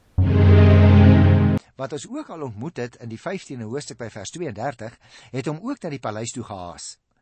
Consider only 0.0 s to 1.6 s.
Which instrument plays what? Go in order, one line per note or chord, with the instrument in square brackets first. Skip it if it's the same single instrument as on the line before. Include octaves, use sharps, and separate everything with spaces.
[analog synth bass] F#2 [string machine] C3 D#3 G#3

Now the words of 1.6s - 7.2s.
wat ons ook al ontmoet het in die 15de hoofstuk by vers 32, het hom ook na die paleis toe gehaas,